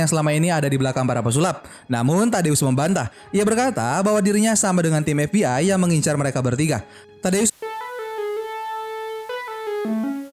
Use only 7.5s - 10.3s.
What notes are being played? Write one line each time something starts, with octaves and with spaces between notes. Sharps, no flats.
A4
B4
A4
G#4
A4
B4
A4
G#4
A3
C#4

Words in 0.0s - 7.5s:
yang selama ini ada di belakang para pesulap. Namun Tadeus membantah. Ia berkata bahwa dirinya sama dengan tim FBI yang mengincar mereka bertiga. Tadeus